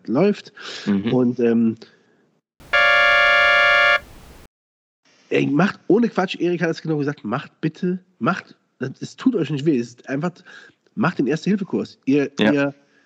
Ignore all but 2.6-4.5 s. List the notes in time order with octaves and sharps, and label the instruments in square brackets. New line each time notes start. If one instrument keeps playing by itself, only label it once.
[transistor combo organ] C#5 D5 F5